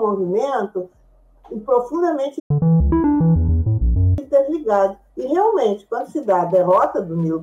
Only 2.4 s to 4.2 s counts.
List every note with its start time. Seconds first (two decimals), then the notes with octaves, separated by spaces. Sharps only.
2.50 D3
2.62 E3
2.80 C#2
2.92 E4
3.04 D4
3.20 E3
3.36 E2
3.49 E2
3.66 A2
3.81 A#1
3.96 F#2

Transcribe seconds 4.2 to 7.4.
interligado. E realmente, quando se dá a derrota do Nilo